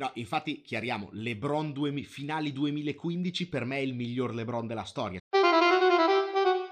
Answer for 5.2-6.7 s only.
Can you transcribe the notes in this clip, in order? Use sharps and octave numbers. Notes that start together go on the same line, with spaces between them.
G4
F4
E4
F4
F#4
F#4
F4
E4
G4
G4
F#4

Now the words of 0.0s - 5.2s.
No, infatti chiariamo, LeBron 2000, finali 2015 per me è il miglior LeBron della storia,